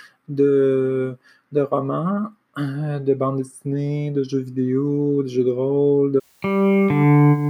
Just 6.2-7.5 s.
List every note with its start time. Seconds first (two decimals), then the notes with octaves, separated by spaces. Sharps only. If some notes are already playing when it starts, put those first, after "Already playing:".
6.44 G3
6.90 D3